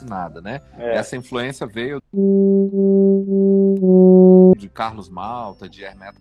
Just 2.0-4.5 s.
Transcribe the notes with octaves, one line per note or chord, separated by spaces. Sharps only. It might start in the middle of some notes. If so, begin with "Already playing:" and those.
G3
G3
G3
F#3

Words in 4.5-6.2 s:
de Carlos Malta, de Hermeto